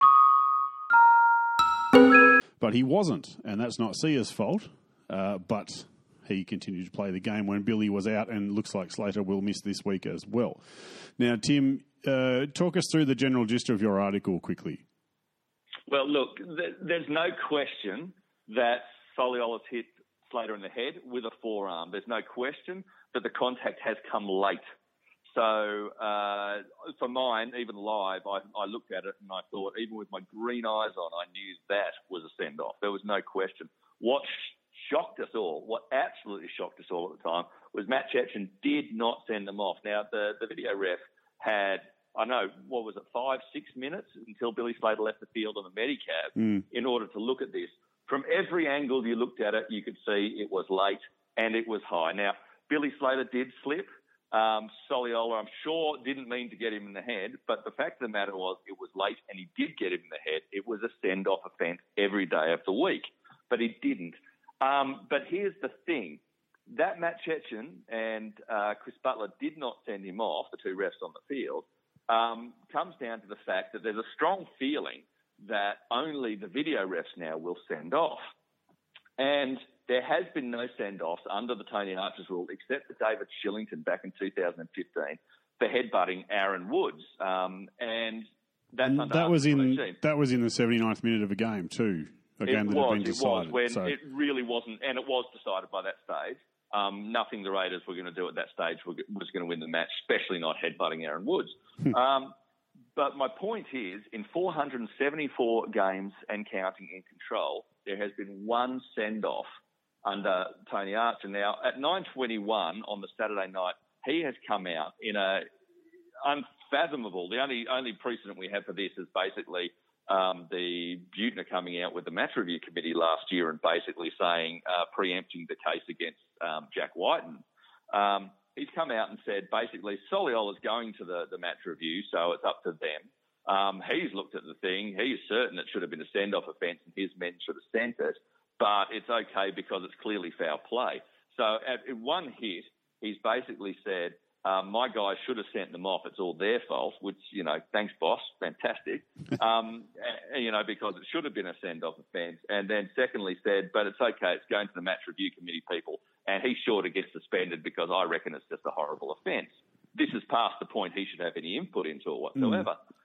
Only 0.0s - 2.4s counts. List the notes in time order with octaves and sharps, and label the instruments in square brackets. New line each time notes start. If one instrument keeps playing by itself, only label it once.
[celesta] C#6 D#6
A#5 F6
[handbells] E6
C4 G#4 B4
[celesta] E6 G#6 D#7